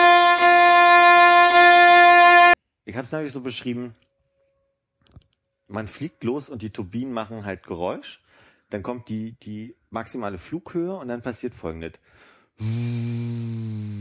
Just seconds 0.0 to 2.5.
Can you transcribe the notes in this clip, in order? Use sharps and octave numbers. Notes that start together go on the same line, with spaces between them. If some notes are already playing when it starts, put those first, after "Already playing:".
Already playing: F4
F4
F4